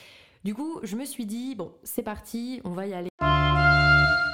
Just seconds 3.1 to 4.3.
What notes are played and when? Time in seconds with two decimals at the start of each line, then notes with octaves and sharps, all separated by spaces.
3.21 D2 F4 E5 C6
3.56 F5 F6